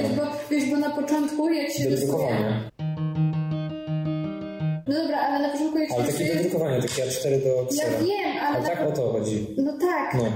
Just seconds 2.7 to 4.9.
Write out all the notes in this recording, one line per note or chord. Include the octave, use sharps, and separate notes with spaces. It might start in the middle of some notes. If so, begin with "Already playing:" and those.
D#3
D#3
D#3
D#3
D#4
D#4
D#3
D#4
G3
D#4
D#3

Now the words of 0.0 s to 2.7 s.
jest, bo wiesz, bo na początku jak się Do drukowania.